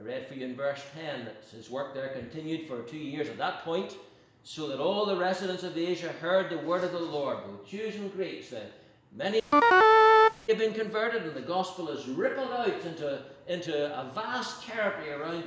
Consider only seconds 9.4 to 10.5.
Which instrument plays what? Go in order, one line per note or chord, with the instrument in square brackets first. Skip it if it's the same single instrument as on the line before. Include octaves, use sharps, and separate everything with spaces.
[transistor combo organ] D4
A#4
F#4
A4